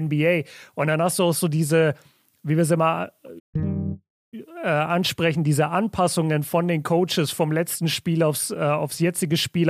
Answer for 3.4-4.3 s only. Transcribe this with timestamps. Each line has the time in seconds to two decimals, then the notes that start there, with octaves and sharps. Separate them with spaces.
3.55 D#3
3.59 F#2
3.63 G3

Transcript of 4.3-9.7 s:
äh, ansprechen, diese Anpassungen von den Coaches vom letzten Spiel aufs, äh, aufs jetzige Spiel